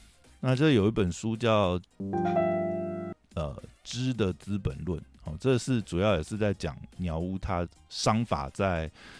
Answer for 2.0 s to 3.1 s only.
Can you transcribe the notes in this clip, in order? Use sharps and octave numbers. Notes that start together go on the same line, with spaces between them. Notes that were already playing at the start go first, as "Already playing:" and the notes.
Already playing: G2
F3 G5
F5
F3 E5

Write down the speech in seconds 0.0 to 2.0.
那这有一本书叫